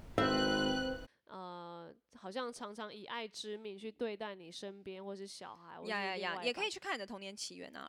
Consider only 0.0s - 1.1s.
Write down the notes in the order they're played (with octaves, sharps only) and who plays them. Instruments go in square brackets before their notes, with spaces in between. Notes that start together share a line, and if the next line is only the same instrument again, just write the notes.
[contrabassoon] G#1 [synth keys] C4 [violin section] B4 F#6 [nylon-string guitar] E5